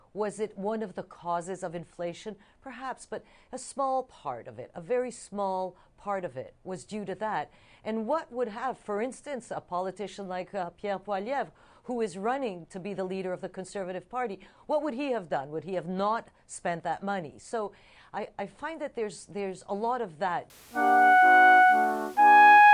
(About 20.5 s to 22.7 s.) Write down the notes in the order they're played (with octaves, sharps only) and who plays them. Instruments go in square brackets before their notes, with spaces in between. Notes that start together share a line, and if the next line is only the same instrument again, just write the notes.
[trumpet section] A#3 D4 G4 F#5
C4 D#4 F#4
A3 D4 F#4
B3 D#4 G4 G#5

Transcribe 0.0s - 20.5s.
was it one of the causes of inflation? Perhaps, but a small part of it, a very small part of it, was due to that. And what would have, for instance, a politician like uh, Pierre Poilievre, who is running to be the leader of the Conservative Party, what would he have done? Would he have not spent that money? So I, I find that there's, there's a lot of that.